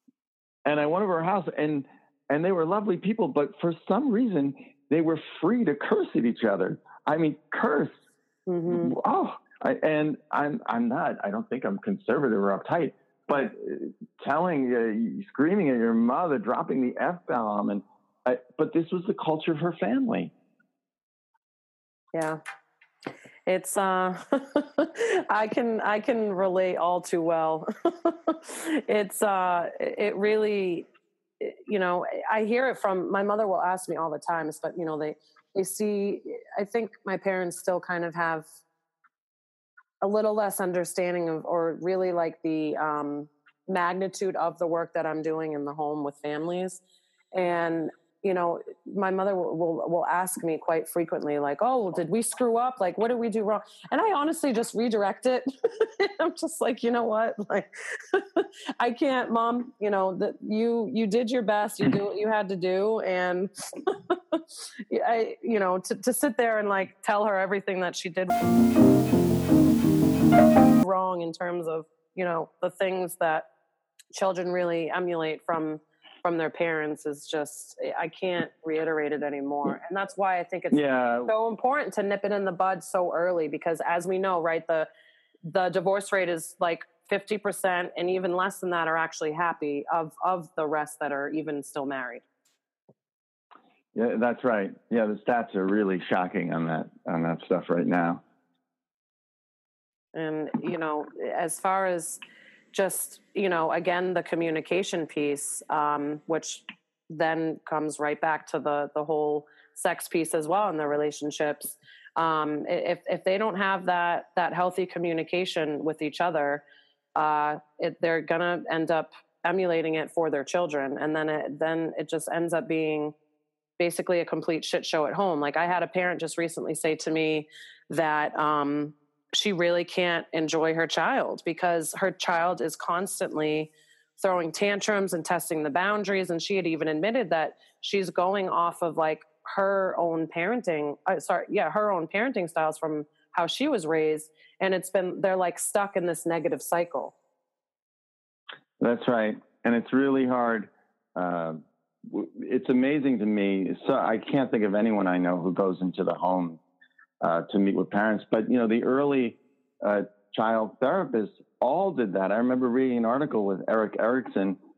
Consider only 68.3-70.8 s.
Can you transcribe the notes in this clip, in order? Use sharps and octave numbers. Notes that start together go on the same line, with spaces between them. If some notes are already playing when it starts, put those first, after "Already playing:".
Already playing: F5
A#2 F3 A#3
F2
C3 G3 C4 D#4
F1
F2 C3 F3
F1
F2 D#3 C4 D#4
D#2
D#3 G3
F1
D#2 D#3
F5
D#2 D#5
D#3 C4 D#4 D#5 G5